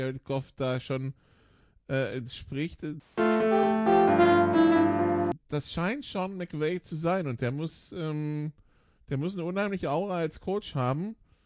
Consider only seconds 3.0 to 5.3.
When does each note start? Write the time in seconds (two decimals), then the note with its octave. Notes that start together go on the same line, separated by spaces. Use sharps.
3.18 A3 F4
3.40 A3
3.51 G4
3.63 A3
3.86 F3 G4
4.08 G2
4.19 F4
4.30 G2
4.53 G2 E4
4.75 G2
4.99 F3